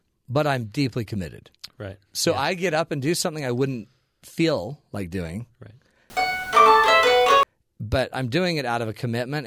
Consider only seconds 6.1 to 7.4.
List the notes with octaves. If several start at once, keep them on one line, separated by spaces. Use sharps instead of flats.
F#5
A3 A#5 D6
A4 A5
G#4 C5 E5
B4 F#5
G#4 C5 C#5